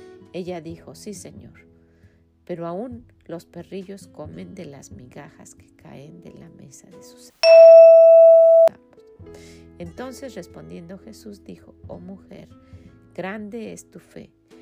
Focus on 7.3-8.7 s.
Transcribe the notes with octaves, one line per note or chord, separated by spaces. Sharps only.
E5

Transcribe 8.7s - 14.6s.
amos. Entonces respondiendo Jesús dijo, oh mujer, grande es tu fe,